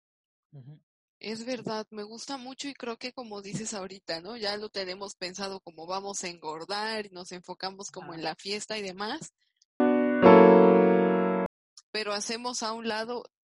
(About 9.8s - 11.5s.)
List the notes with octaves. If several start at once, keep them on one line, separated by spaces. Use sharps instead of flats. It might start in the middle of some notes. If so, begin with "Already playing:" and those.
Already playing: B3 D4 F#4
F#3 A#3 C#4 E4 A4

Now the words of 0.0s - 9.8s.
Uh -huh. Es verdad, me gusta mucho y creo que como dices ahorita, ¿no? Ya lo tenemos pensado como vamos a engordar y nos enfocamos como en la fiesta y demás,